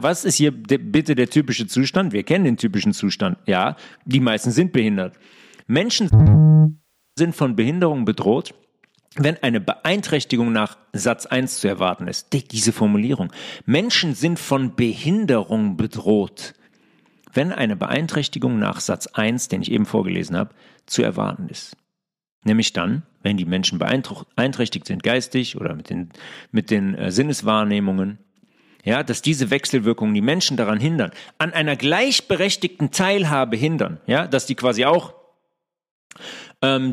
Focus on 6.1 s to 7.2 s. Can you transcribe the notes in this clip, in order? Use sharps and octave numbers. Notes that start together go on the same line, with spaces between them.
A2
D#3
G#2
D#3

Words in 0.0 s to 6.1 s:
was ist hier bitte der typische Zustand? Wir kennen den typischen Zustand. Ja, die meisten sind behindert. Menschen